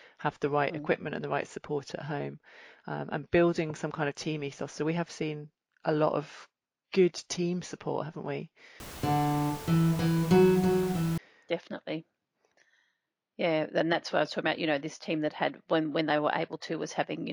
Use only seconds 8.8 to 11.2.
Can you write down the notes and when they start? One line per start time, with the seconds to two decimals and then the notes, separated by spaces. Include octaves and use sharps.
9.03 D3
9.68 E3
9.99 E3
10.31 F#3
10.63 F#3
10.95 E3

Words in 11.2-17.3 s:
Definitely. Yeah, and that's what I was talking about. You know, this team that had when when they were able to was having you